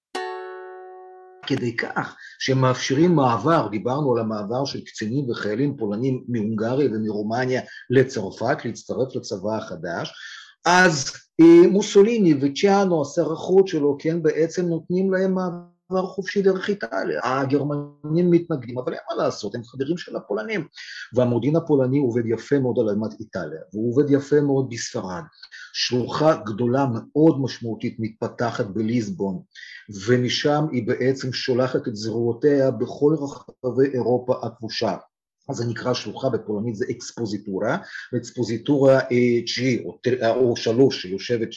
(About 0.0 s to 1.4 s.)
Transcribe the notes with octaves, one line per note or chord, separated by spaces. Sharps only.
F#4 A4 C#5 A5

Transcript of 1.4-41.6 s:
כדי כך שהם מאפשרים מעבר, דיברנו על המעבר של קצינים וחיילים פולנים מהונגריה ומרומניה לצרפת, להצטרף לצבא החדש, אז אה, מוסוליני וצ'יאנו, השר החוץ שלו, כן, בעצם נותנים להם מעבר חופשי דרך איטליה. הגרמנים מתנגדים, אבל אין מה לעשות, הם חברים של הפולנים. והמודיעין הפולני עובד יפה מאוד על אדמת איטליה, והוא עובד יפה מאוד בספרד. שלוחה גדולה מאוד משמעותית מתפתחת בליסבון, ומשם היא בעצם שולחת את זרועותיה בכל רחבי אירופה הכבושה. זה נקרא שלוחה בפולנית זה אקספוזיטורה, ואקספוזיטורה G או, או שלוש שיושבת,